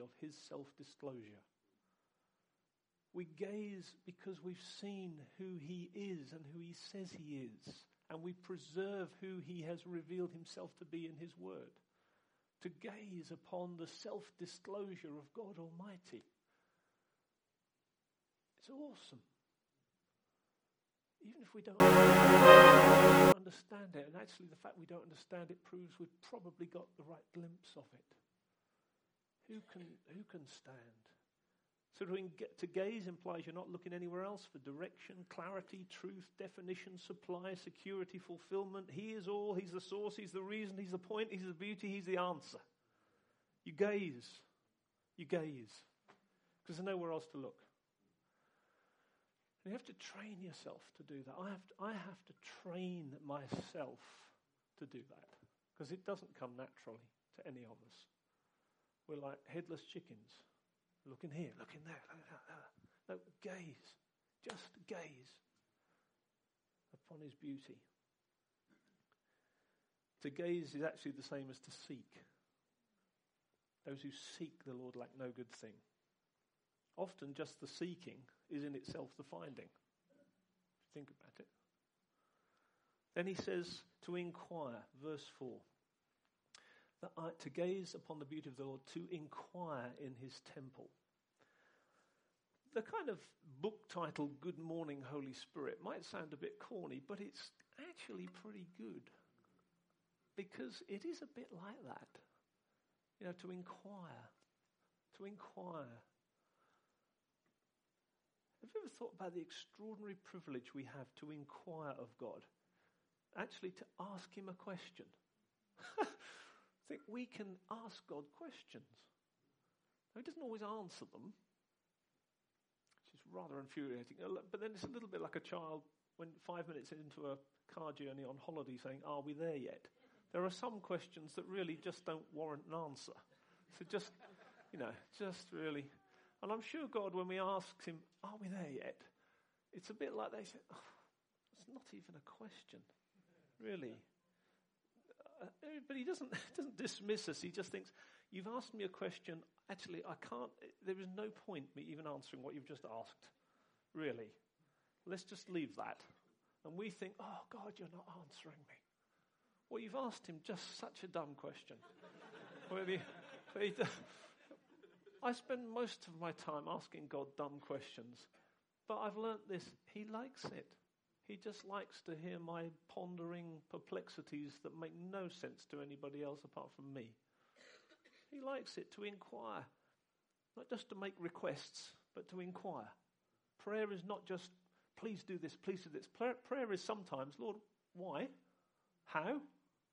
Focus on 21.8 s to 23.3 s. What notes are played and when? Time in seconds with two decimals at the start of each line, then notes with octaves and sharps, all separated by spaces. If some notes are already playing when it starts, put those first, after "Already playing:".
Already playing: D#3 F#3 C#4
22.43 C5 D#5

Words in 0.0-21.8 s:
of His self disclosure. We gaze because we've seen who he is and who he says he is, and we preserve who he has revealed himself to be in his word. To gaze upon the self disclosure of God Almighty. It's awesome. Even if we don't